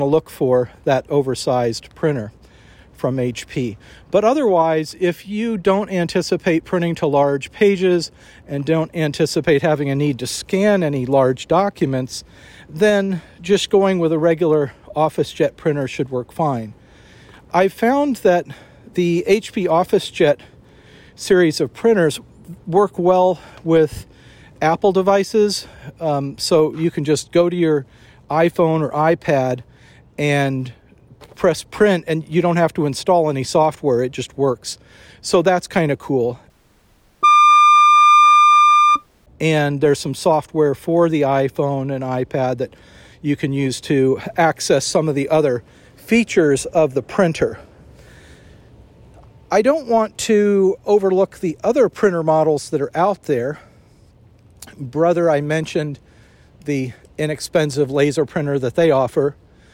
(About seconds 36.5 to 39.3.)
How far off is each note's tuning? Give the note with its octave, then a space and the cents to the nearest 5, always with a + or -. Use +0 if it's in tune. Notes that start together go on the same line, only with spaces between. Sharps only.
D6 +35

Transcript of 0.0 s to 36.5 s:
look for that oversized printer from HP. But otherwise, if you don't anticipate printing to large pages and don't anticipate having a need to scan any large documents, then just going with a regular OfficeJet printer should work fine. I found that the HP OfficeJet series of printers work well with Apple devices. Um, so you can just go to your iPhone or iPad and press print and you don't have to install any software, it just works. So that's kind of cool.